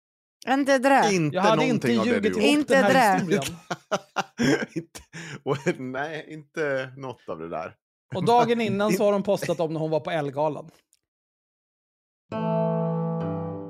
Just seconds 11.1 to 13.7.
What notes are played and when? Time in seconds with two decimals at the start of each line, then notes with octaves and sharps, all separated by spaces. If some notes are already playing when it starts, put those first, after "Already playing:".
12.32 E3 A3
13.20 G2